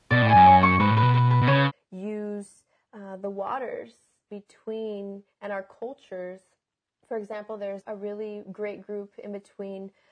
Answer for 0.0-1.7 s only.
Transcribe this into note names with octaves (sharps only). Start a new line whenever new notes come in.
B2 D5
A2
G#5
F#2
C#5
C#6
G#2 B4
A2
B4
B2
B4
B4
B2
C#3 C#5